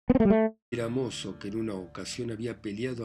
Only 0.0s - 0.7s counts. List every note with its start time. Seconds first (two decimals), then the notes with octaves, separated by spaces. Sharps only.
0.10 B3
0.15 C4
0.20 A3
0.25 G3
0.30 A3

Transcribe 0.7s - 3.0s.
era mozo que en una ocasión había peleado